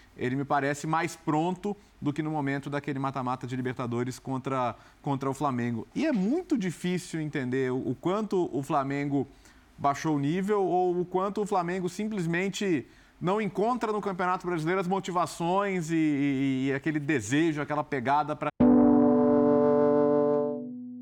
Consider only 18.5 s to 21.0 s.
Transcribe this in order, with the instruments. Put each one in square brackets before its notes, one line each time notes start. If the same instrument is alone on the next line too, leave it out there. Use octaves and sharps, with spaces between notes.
[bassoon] D3 [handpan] B3 [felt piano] D4